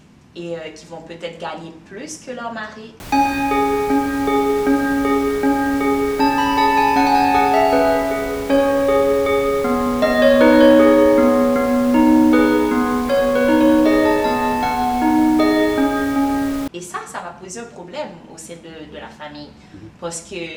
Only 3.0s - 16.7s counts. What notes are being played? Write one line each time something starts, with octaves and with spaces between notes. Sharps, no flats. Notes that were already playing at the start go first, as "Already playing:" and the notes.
C#4 G#5
G#4
C#4
G#4
C#4
G#4
C#4
G#4
C#4 A5
B5
G#4 A5
G#5
C#4 F#5
G#5
A5
G#4 F#5
E5
C#4 B4
G#4
C#4 C#5
G#4
G#4
B3
B3 D#5
C#5
D#4 B4
C#5
G#4
B3
B3
D#4
G#4 B4
B3
B3 C#5
B4
D#4
C#5
G#4 D#5
A5
B3 A5
B3 F#5
D#4
G#4 D#5
C#4
C#4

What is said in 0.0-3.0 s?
et euh, qui vont peut-être gagner plus que leur mari.